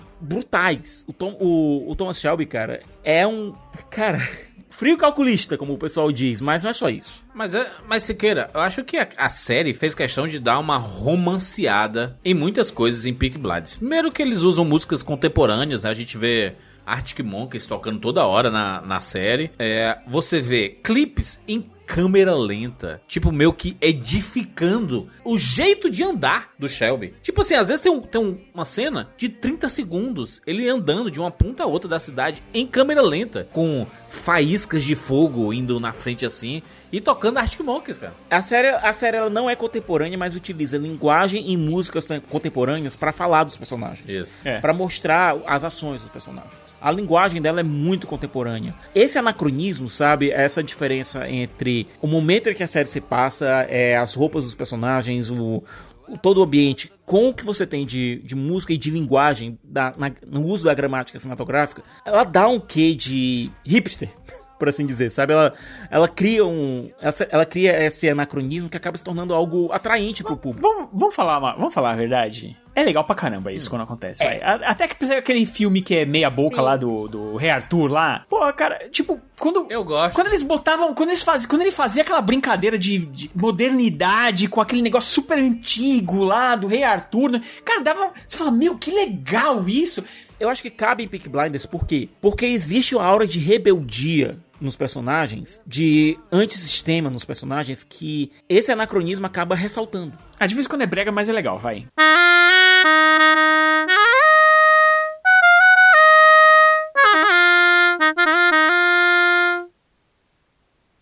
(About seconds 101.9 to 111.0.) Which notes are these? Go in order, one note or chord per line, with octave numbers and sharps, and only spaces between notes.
D#4
F4
F#4
D#4
D#4
D#4
F#4
G#4
A#4
C5
D#5
F#5
F5
F#5
F#5
D#5
C#5
G#4
D#4
G#4
F4
D#4
F4
D#4
F4
D#4
F4